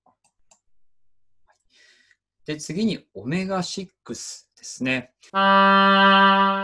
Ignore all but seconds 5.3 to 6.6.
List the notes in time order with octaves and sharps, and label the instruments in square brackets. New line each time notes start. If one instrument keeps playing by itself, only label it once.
[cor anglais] G3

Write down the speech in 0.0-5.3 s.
で、次にオメガ6 ですね。